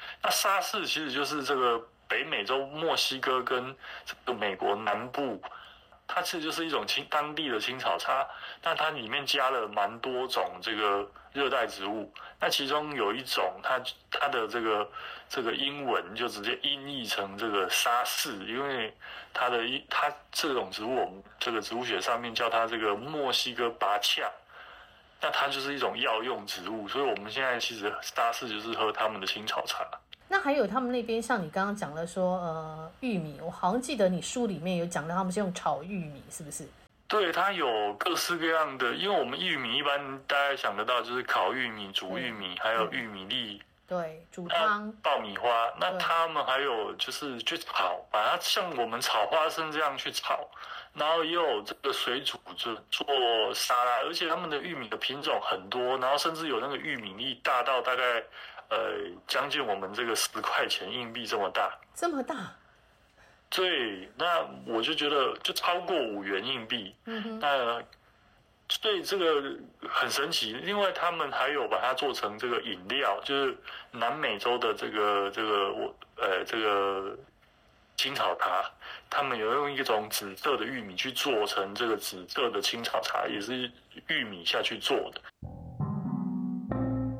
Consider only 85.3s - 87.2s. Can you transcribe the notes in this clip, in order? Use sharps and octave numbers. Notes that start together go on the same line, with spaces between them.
E1
D3 E3 G3 G#3
F#3 G#3 B3
A#1 D#3 C4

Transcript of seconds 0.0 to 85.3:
那沙士其实就是这个北美洲墨西哥跟这个美国南部。它其实就是一种青当地的青草茶，但它里面加了蛮多种这个热带植物，那其中有一种它它的这个这个英文就直接音译成这个沙士，因为它的一它这种植物这个植物学上面叫它这个墨西哥拔恰，那它就是一种药用植物，所以我们现在其实沙士就是喝他们的青草茶。那还有他们那边，像你刚刚讲了说，呃，玉米，我好像记得你书里面有讲到，他们是用炒玉米，是不是？对，它有各式各样的，因为我们玉米一般大家想得到就是烤玉米、煮玉米，还有玉米粒，对，煮汤、爆米花。那他们还有就是去炒，把它像我们炒花生这样去炒，然后也有这个水煮就做沙拉，而且他们的玉米的品种很多，然后甚至有那个玉米粒大到大概。呃，将近我们这个十块钱硬币这么大，这么大，对，那我就觉得就超过五元硬币，嗯哼，那所以这个很神奇。另外，他们还有把它做成这个饮料，就是南美洲的这个这个我呃这个。青草茶，他们有用一种紫色的玉米去做成这个紫色的青草茶，也是玉米下去做的。